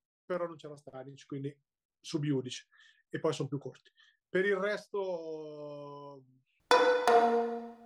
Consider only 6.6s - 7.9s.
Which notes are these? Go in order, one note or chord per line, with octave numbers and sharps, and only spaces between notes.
B4
A#3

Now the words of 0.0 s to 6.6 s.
però non c'era Stanic, quindi subiudice e poi sono più corti. Per il resto,